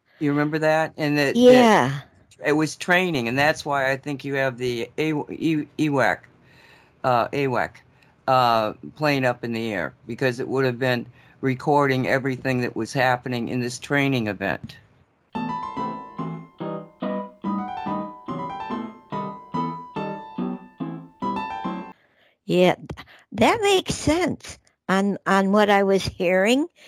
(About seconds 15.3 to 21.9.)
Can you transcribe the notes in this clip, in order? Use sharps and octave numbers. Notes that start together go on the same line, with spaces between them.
E2 B2 A3 A5
B5
C6
C3 E3 A3 C4 B5
E3 A3 C4 F#4 C6
E3 G3 D#4
G3 B3 E4 B4 D#5
A2 G3 D#4 B5
F#5
G5
A5
G2 D#3 A3 D#4 B5
E2 C3 D#3 F#3 C6
B5
G5
A5
B2 A3 E4 C6
C3 D#3 G3 D#4 A4 B5
E3 B3 E4 A4 B5
D#3 G3 D#4 A4 A5
F#3 B3 E4 G4
E3 A3 C4 E4
B2 G3 C4 E4 B5
A5
G5
F#3 A3 C4 E4 C6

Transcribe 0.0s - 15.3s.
You remember that? And that, that yeah. it was training, and that's why I think you have the A- E- EWAC, uh, AWAC, uh, plane up in the air because it would have been recording everything that was happening in this training event.